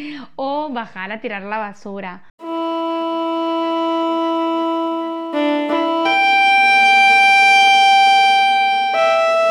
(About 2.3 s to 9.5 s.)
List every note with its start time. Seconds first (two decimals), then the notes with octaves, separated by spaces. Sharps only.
2.43 E4
5.33 D4
5.69 E4
6.05 G5
8.95 E5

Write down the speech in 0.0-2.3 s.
O bajar a tirar la basura.